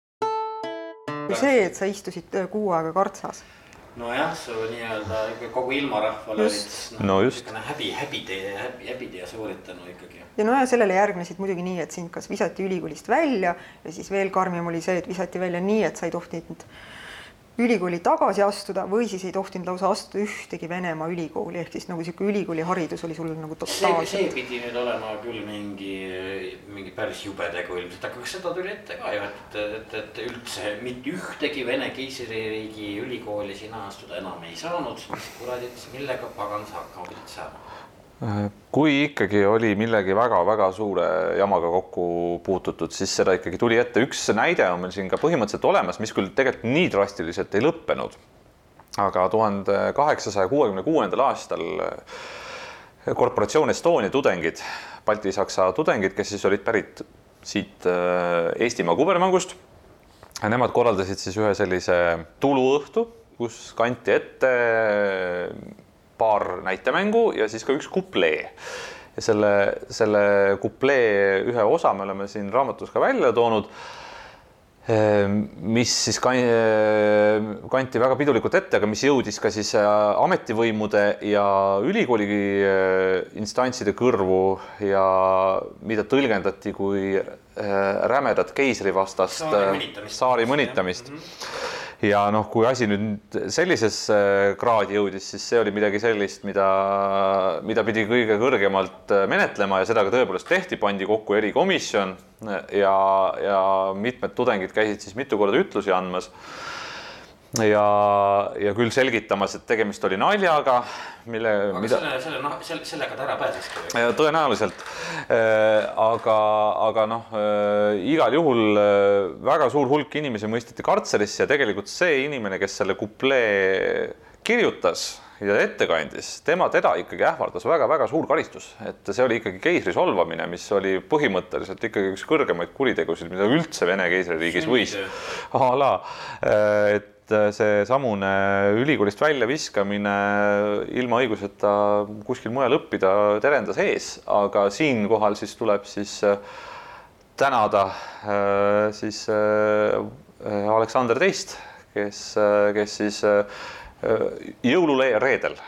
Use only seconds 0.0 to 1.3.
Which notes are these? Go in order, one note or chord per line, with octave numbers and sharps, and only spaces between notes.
A4
E4
D3